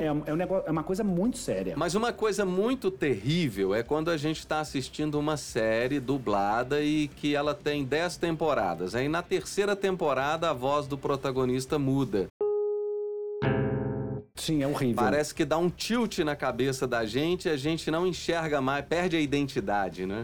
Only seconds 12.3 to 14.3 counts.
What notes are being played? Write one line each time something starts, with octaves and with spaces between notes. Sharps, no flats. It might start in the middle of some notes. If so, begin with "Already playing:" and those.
G#4
C#2 A2 C3